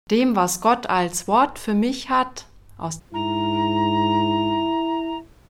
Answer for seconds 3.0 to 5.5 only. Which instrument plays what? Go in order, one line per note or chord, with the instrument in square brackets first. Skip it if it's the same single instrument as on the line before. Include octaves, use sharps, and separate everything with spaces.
[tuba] G#2 [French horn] E4 [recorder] A#5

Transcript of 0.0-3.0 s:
dem, was Gott als Wort für mich hat, aus